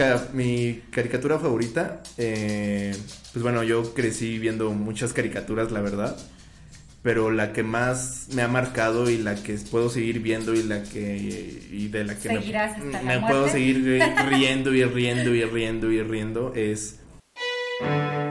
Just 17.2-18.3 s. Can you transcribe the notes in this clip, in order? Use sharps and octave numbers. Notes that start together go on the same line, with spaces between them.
B4
D3